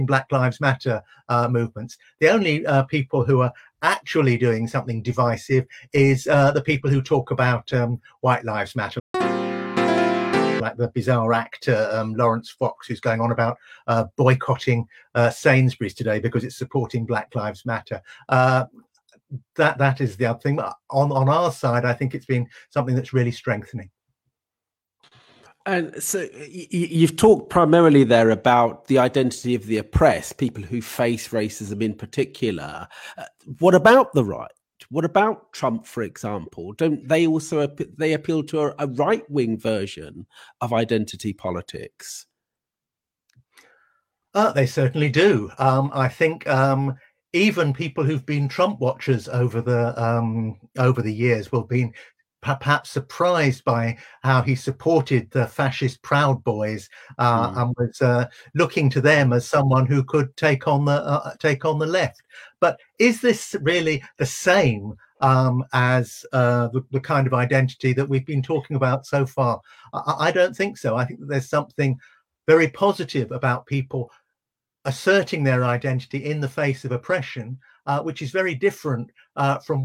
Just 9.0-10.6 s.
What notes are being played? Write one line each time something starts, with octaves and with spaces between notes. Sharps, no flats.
F#4
A#2 G3 C4 F4
A#2 G3 C4 F4
E4
F4
C3 E3 A3 C4 G4